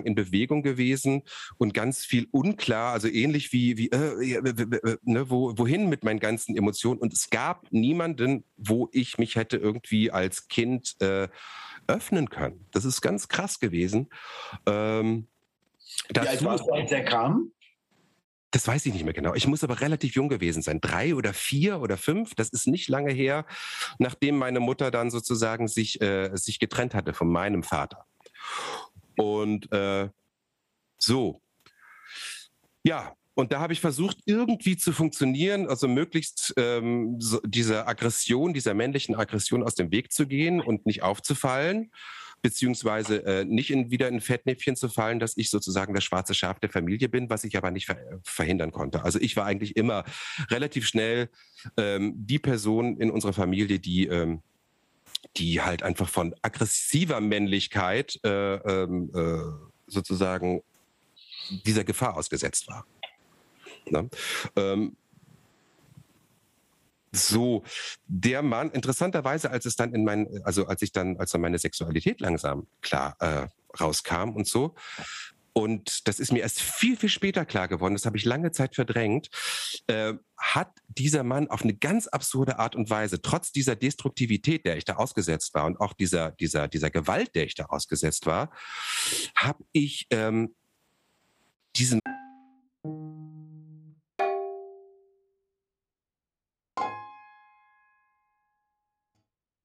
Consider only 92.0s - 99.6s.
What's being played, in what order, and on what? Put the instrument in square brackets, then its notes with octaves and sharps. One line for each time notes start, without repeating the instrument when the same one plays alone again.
[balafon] C4
[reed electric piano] D#3
[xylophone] G4 D#5 F5 G5
[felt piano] G#5 C6